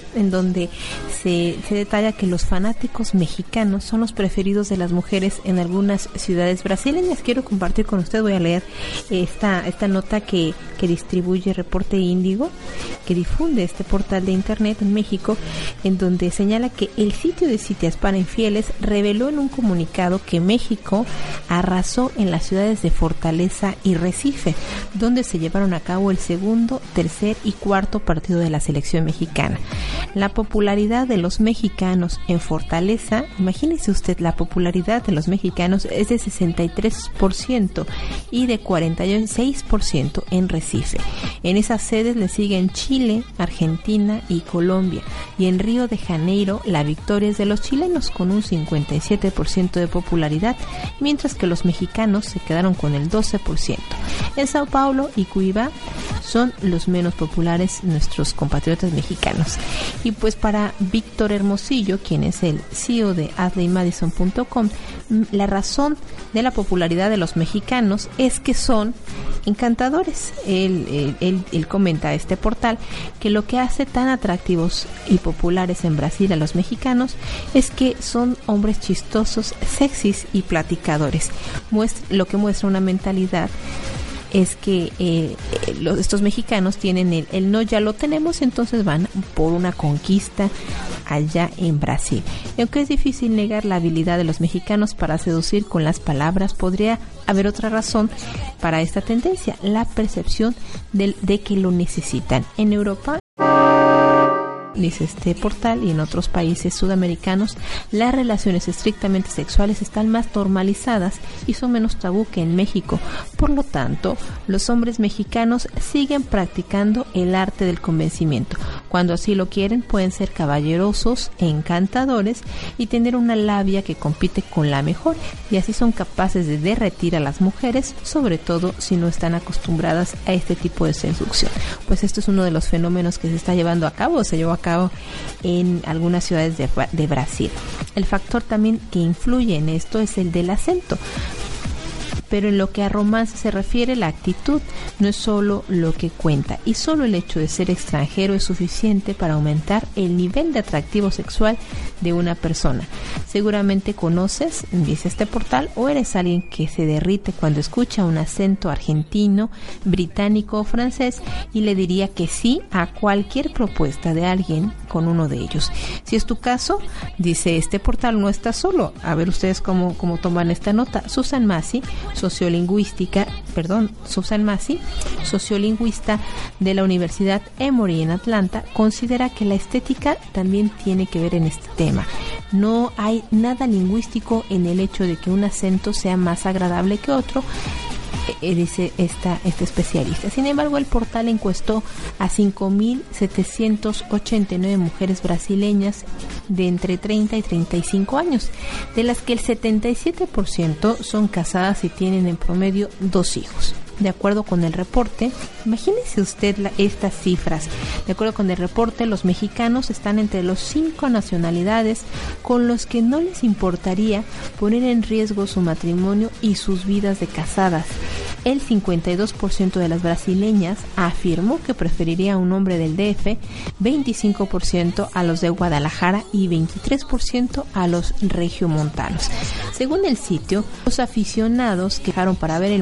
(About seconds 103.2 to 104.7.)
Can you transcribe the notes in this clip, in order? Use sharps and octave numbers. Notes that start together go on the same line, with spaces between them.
C#3 F#3 D#4 G4